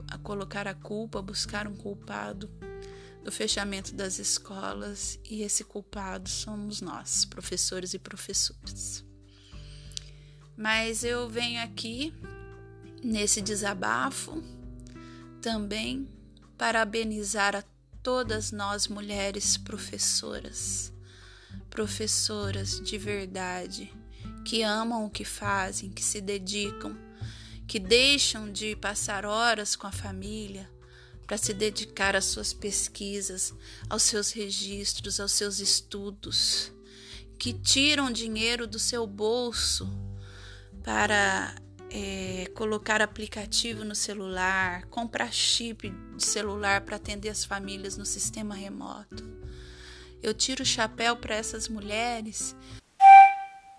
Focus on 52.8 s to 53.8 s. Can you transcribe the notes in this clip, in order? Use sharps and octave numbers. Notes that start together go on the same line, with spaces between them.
G5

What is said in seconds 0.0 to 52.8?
colocar a culpa, buscar um culpado do fechamento das escolas e esse culpado somos nós, professores e professoras. Mas eu venho aqui nesse desabafo também parabenizar a todas nós mulheres professoras, professoras de verdade, que amam o que fazem, que se dedicam, que deixam de passar horas com a família para se dedicar às suas pesquisas, aos seus registros, aos seus estudos, que tiram dinheiro do seu bolso para é, colocar aplicativo no celular, comprar chip de celular para atender as famílias no sistema remoto. Eu tiro o chapéu para essas mulheres